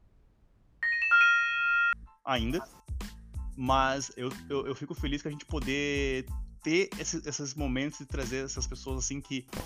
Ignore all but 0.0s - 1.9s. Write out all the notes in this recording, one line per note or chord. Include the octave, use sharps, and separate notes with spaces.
A#6
D#7
E7
F6
D#7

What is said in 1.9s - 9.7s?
ainda, mas eu, eu, eu fico feliz que a gente poder ter esses, esses momentos e trazer essas pessoas assim que,